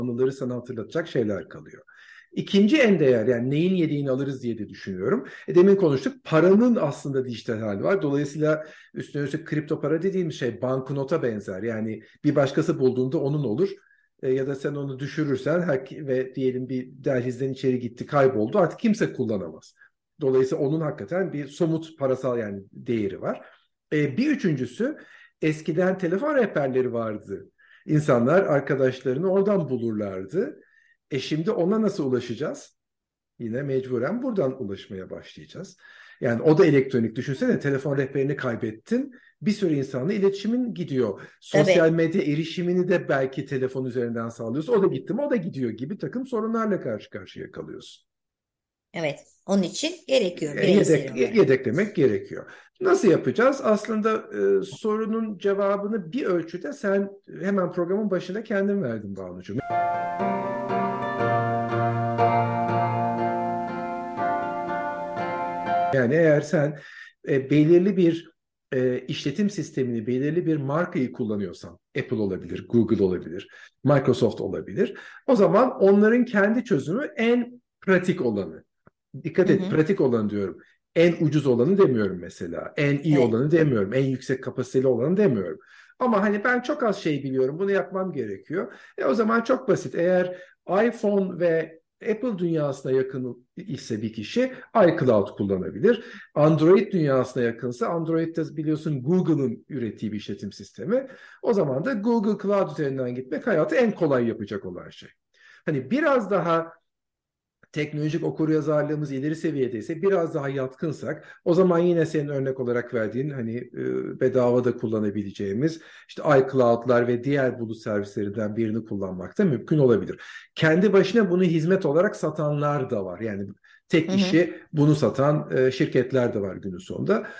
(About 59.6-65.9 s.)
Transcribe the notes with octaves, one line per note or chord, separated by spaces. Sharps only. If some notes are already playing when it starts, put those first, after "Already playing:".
Already playing: C5 F5 G5
F3 C4 F4 D5
C5
C3 G3 A#3 A#4
D5
C3 G3 A#3 D5
D5
A#2 A#3 F4 D5
A#2 A#3 F4
A#2 F3 A#3 A#4
A#2 F3 A#3
F3 C4 F4
F3 C4 F4
F3 D4 F4 G4
F5
F3 D4 F4
F3 C4 F4
F3 C4 F4 G5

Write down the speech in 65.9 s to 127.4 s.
Yani eğer sen e, belirli bir e, işletim sistemini, belirli bir markayı kullanıyorsan, Apple olabilir, Google olabilir, Microsoft olabilir. O zaman onların kendi çözümü en pratik olanı. Dikkat et, hı hı. pratik olanı diyorum. En ucuz olanı demiyorum mesela. En iyi evet. olanı demiyorum. En yüksek kapasiteli olanı demiyorum. Ama hani ben çok az şey biliyorum. Bunu yapmam gerekiyor. E o zaman çok basit. Eğer iPhone ve Apple dünyasına yakın ise bir kişi iCloud kullanabilir. Android dünyasına yakınsa Android'de biliyorsun Google'ın ürettiği bir işletim sistemi. O zaman da Google Cloud üzerinden gitmek hayatı en kolay yapacak olan şey. Hani biraz daha teknolojik okuryazarlığımız ileri seviyedeyse biraz daha yatkınsak o zaman yine senin örnek olarak verdiğin hani e, bedava da kullanabileceğimiz işte iCloud'lar ve diğer bulut servislerinden birini kullanmak da mümkün olabilir. Kendi başına bunu hizmet olarak satanlar da var. Yani tek hı işi bunu satan e, şirketler de var günün sonunda.